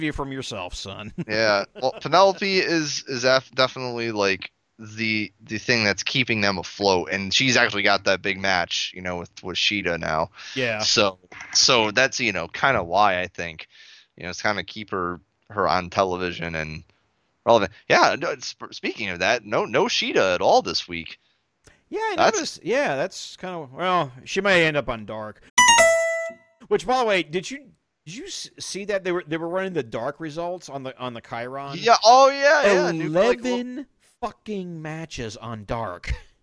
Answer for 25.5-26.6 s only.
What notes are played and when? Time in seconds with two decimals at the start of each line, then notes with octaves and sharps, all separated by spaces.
25.58 B5
25.68 A#5
25.78 E5